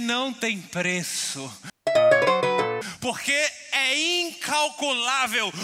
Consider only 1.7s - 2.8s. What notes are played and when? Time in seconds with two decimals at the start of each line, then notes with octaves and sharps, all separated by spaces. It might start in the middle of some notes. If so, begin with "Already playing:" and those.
1.87 E5
1.95 A#2 D#5
2.11 A#2 C#5
2.22 B4
2.27 F#3 C5
2.43 F#3 B4
2.58 A#2 A4